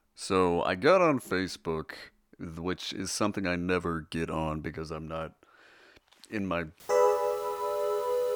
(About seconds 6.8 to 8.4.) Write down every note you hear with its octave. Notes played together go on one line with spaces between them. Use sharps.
G#4 B4 D5 B5 E6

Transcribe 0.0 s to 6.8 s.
So I got on Facebook, which is something I never get on because I'm not in my